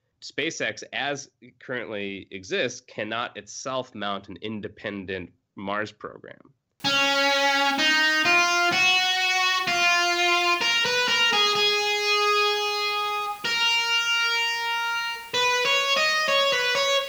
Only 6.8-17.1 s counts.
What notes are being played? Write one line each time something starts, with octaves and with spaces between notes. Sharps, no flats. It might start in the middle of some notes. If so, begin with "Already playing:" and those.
C#4
D#4
F4
F#4
F4
A#4
B4
A#4
G#4
G#4
A#4
B4
C#5
D#5
C#5
B4
C#5